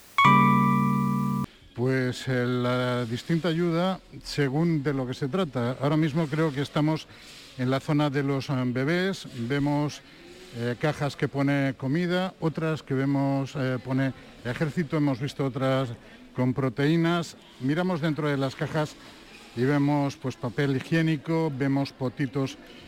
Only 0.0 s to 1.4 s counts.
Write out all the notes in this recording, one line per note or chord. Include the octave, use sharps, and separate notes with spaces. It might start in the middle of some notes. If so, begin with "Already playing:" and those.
C#6
C#3 G3 A#3 B5 D6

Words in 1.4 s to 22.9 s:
pues la distinta ayuda según de lo que se trata. Ahora mismo creo que estamos en la zona de los bebés, vemos cajas que pone comida, otras que vemos pone ejército, hemos visto otras con proteínas. Miramos dentro de las cajas y vemos pues papel higiénico, vemos potitos